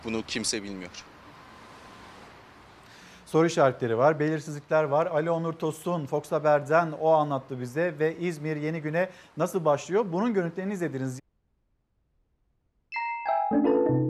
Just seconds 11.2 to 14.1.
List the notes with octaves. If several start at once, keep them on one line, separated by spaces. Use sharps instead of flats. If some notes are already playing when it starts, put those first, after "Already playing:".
A#5 C7 E7
E5 G5 G#5
A3 C#4 D4
F4 A4 B4 A5
C3 D#4